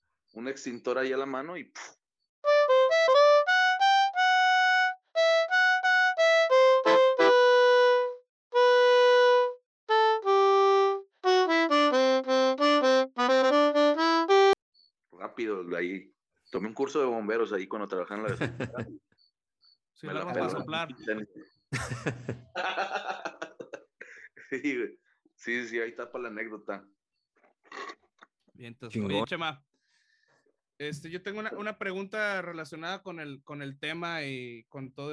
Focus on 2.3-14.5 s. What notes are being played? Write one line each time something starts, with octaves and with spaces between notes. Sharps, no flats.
D5
C5
E5
C5
D5
F#5
G5
F#5
E5
F#5
F#5
E5
C5
E4 A4 C5
E4 G4 B4
B4
A4
G4
F#4
E4
D4
C4
C4
D4
C4
B3
C4
C4
D4
D4
E4
G4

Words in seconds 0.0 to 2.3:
un extintor ahí a la mano y